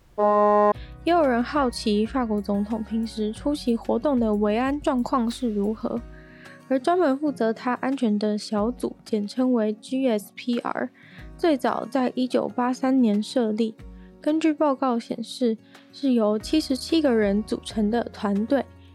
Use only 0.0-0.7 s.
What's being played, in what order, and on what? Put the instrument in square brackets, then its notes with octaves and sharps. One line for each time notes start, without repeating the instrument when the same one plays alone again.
[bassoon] G#3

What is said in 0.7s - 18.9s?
也有人好奇，法国总统平时出席活动的维安状况是如何。而专门负责他安全的小组，简称为 GSPR，最早在一九八三年设立。根据报告显示，是由七十七个人组成的团队。